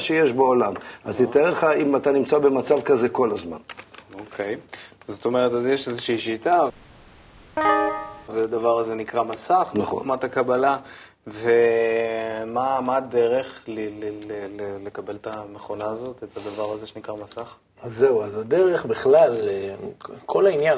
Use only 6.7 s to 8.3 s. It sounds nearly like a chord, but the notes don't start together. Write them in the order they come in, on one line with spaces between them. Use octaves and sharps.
D#4 D#5 G#4 D5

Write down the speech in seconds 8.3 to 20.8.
והדבר הזה נקרא מסך, נכון. בחוכמת הקבלה, ומה הדרך ל, ל, ל, ל, לקבל את המכונה הזאת, את הדבר הזה שנקרא מסך? אז זהו, אז הדרך בכלל, כל העניין,